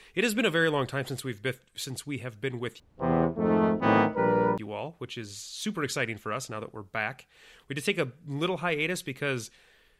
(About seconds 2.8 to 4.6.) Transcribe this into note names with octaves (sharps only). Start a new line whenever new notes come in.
E2 C3 B3
F2 G#2 D#3 A3
A2 D#3 E3 F#3 B3 C4
A#1 G3 A#4 B4